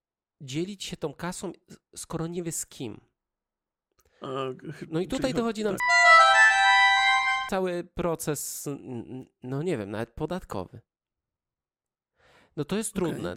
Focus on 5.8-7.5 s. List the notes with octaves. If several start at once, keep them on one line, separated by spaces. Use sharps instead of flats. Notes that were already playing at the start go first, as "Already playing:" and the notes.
Already playing: B5
F5
E5
G5
A5
G5
B5
C6
G5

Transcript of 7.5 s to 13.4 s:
cały proces, no nie wiem, nawet podatkowy. No to jest trudne, okay.